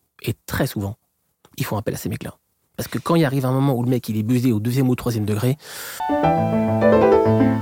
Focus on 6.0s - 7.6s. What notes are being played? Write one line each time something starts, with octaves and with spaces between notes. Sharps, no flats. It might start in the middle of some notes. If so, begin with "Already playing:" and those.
Already playing: F#5 A5
D4
E3 E5 G5
A2
A3
A2
A3 B4 D5
E4 A4 C5
G4 B4
E4 A4
A2
C4